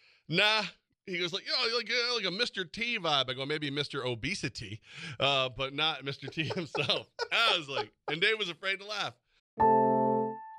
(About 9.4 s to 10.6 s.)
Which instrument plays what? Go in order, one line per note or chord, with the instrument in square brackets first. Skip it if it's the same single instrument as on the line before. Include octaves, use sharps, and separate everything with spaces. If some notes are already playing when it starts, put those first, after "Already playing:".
[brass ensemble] C3 A3 C4 A4 [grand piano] A5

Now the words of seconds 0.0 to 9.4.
nah. He goes like, yo, like uh, like a Mr. T vibe. I go maybe Mr. Obesity, uh, but not Mr. T himself. I was like, and Dave was afraid to laugh.